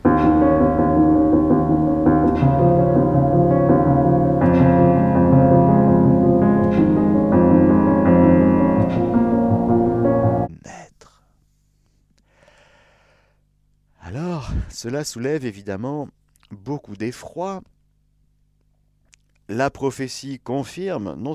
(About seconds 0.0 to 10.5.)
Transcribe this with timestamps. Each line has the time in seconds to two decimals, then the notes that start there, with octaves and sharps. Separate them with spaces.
0.05 D#2
0.24 D#3
0.41 C#4
0.60 D#2
0.78 D#2
0.96 D#3
1.15 C#4
1.33 D#2
1.50 D#2
1.69 D#3
1.87 C#4
2.06 D#2
2.24 D#2
2.42 C#3
2.59 F3
2.78 C#4
2.96 D#2
3.14 C#3
3.33 F3
3.51 C#4
3.69 D#2
3.87 C#3
4.05 F3
4.24 C#4
4.41 F2
4.60 C#3
4.78 F3
4.96 G#3
5.15 F2
5.32 C#3
5.51 F3
5.69 G#3
5.87 F2
6.05 C#3
6.23 F3
6.42 G#3
6.59 F2
6.77 D#3
6.96 G#3
7.14 C#4
7.32 F2
7.50 D#3
7.69 G#3
7.86 C#4
8.05 F2
8.23 D#3
8.41 G#3
8.60 C#4
8.77 A#1
8.95 A#2
9.14 A#3
9.32 C#4
9.50 A#1
9.68 A#2
9.86 A#3
10.04 C#4
10.23 A#1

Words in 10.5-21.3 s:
naître Alors, cela soulève évidemment beaucoup d'effroi la prophétie confirme non